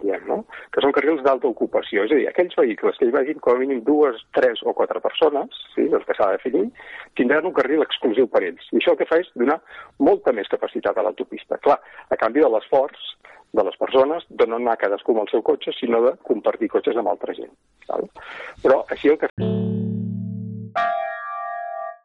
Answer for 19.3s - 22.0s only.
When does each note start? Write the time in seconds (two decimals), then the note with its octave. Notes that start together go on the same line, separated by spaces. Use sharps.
19.38 A2 F#3 A3
20.76 E5 F5 G5 D6 G#6 A#6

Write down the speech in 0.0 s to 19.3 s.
diem, no? que són carrils d'alta ocupació. És a dir, aquells vehicles que hi vagin com a mínim dues, tres o quatre persones, sí? els que s'ha de definir, tindran un carril exclusiu per ells. I això el que fa és donar molta més capacitat a l'autopista. Clar, a canvi de l'esforç de les persones de no anar cadascú amb el seu cotxe, sinó de compartir cotxes amb altra gent. Val? Però així el que